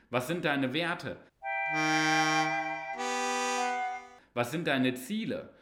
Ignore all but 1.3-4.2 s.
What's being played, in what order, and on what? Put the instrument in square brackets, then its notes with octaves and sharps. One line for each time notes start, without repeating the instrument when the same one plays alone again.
[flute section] E5 G5 A#5
[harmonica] D#3
B3 G4
[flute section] F5 F#5